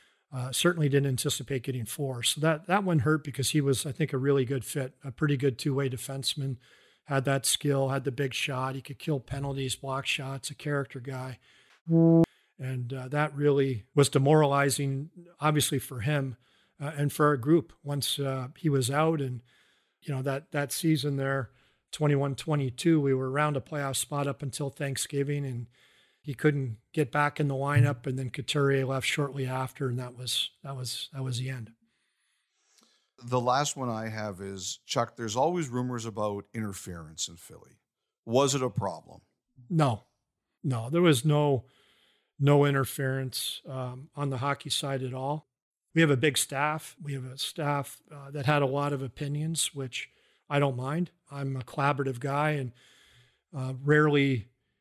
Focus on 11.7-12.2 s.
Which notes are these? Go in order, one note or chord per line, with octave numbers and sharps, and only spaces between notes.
E3